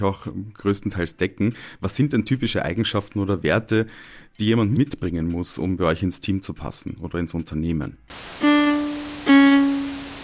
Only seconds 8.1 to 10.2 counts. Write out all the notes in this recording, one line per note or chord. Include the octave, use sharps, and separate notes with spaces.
D4
C#4